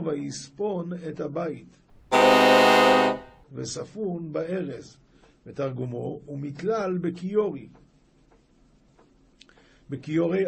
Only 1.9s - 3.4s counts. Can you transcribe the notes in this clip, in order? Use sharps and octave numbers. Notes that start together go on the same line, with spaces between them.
C3 G#3 B3 C4 D#4 F#4